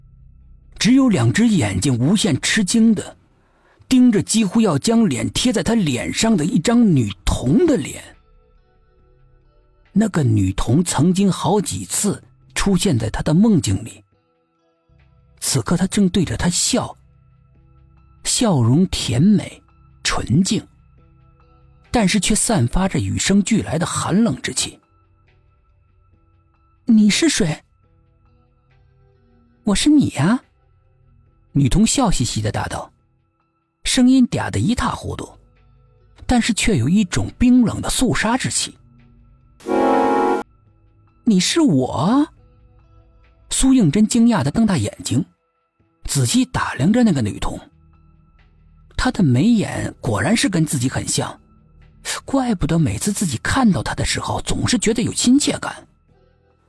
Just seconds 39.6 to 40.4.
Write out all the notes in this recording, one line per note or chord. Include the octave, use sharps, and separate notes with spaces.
A3 C4 C#4 E4 F#4 A#4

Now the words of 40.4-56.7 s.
你是我？苏应真惊讶的瞪大眼睛，仔细打量着那个女童。他的眉眼果然是跟自己很像，怪不得每次自己看到他的时候，总是觉得有亲切感。